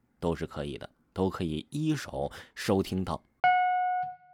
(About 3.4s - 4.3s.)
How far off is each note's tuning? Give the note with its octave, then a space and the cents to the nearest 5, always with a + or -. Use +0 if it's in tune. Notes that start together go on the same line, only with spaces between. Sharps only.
F#5 -25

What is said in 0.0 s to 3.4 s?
都是可以的。都可以一手收听到